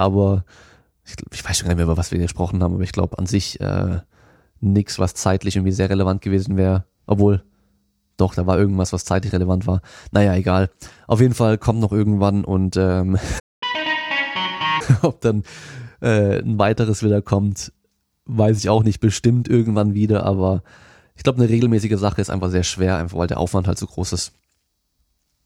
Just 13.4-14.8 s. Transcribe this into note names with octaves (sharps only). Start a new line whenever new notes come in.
B4
D#4
D#4
C#4
F#3
D#3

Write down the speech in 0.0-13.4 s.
aber ich, ich weiß schon gar nicht mehr, über was wir gesprochen haben, aber ich glaube an sich äh, nichts, was zeitlich irgendwie sehr relevant gewesen wäre, obwohl doch, da war irgendwas, was zeitlich relevant war. Naja, egal. Auf jeden Fall kommt noch irgendwann und ähm,